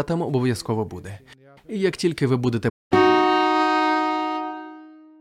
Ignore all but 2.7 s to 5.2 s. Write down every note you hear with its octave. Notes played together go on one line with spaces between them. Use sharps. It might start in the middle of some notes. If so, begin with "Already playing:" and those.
D#4 F#4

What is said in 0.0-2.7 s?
там обов'язково буде. І як тільки ви будете